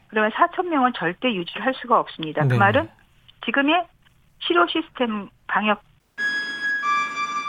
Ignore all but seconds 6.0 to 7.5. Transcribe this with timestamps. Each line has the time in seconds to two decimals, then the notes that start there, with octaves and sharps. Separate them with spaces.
6.19 G#6
6.84 D6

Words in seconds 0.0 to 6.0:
그러면 4천 명은 절대 유지를 할 수가 없습니다. 그 말은 지금의 치료 시스템 방역